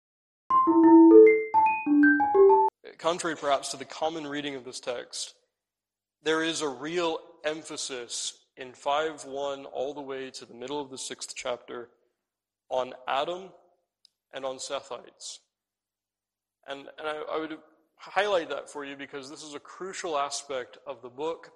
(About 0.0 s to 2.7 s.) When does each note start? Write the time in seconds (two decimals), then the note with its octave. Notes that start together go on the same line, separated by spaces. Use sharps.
0.50 C6
0.67 E4
0.83 E4
1.11 A4
1.27 C7
1.54 A5
1.66 D#7
1.86 D4
2.03 G6
2.20 G#5
2.35 G4
2.49 A5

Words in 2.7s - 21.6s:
contrary perhaps to the common reading of this text, there is a real emphasis in 5 1 all the way to the middle of the sixth chapter on Adam and on Sethites. And, and I, I would highlight that for you because this is a crucial aspect of the book,